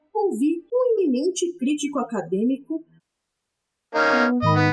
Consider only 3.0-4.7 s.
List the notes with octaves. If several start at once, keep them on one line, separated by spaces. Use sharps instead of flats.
A#3 C#4 D#4
B3
G#2 D#3 D#5 B5
B3